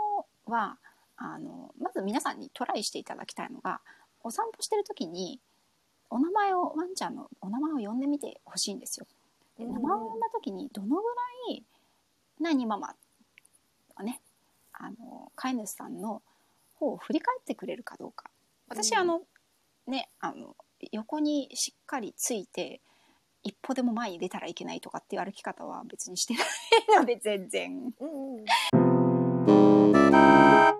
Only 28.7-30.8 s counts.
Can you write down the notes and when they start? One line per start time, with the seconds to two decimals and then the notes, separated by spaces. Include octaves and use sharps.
28.73 C3 F3 B3
29.47 G#2 G3
29.94 C#2 D5 E5
30.12 D#4 E4 G5
30.27 D3
30.51 G#4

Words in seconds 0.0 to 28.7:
ものは、あの、まず皆さんにトライしていただきたいのが、お散歩してる時に、お名前を、ワンちゃんのお名前を呼んでみてほしいんですよ。でうん。名前を呼んだ時にどのぐらい「何ママ」とかねあの飼い主さんの方を振り返ってくれるかどうか。私、うん。あのねあの横にしっかりついて一歩でも前に出たらいけないとかっていう歩き方は別にしてないので全然。うんうん。